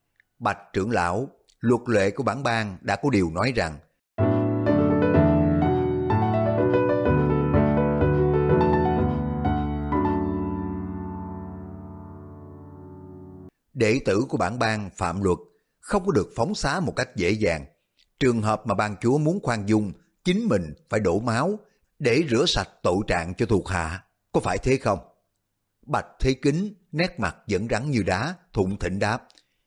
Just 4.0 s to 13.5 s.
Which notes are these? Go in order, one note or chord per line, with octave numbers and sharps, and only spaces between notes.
A2 F#3 B3 D4 E5
F#2 D3 A3 D4 D5
A4
A4
B4
E2 D3 A3 D4 E5
B2 F#3 D4 F#5
A2 F#3 A3 A5
F#5
E5
D5
B2 F#3 D4 B4
B4
D5
D2 D3 F#3 B3 D4 B4
A4
A4
A4
D2 D3 F#3 A3 D5
B4
D2 D3 F#3 B4
F#4
A4
E2 B2 F#3 A3 D4 B4
A5
A5
F#5
D2 D3 B3 D4
D2 D3 A3 F#5
F#2 F#3 A3 D4 B5
A5